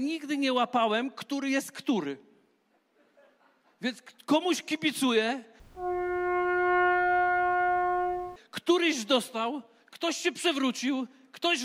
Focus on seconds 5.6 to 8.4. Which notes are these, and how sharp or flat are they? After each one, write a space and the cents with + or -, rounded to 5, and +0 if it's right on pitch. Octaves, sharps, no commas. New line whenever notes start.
F4 +45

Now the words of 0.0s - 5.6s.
nigdy nie łapałem, który jest który. Więc komuś kibicuję,